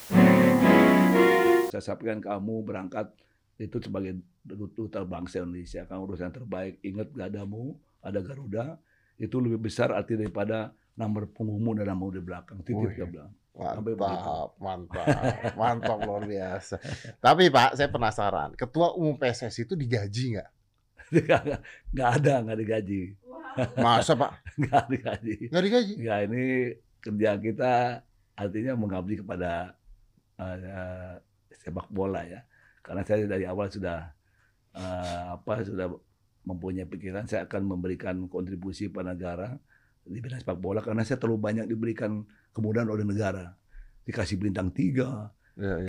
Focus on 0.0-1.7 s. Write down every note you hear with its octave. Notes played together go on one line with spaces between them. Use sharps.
A2 D3 F#3 B3 C4
F#3 G#3 B3 C#4 E4 F4
F4 F#4 A#4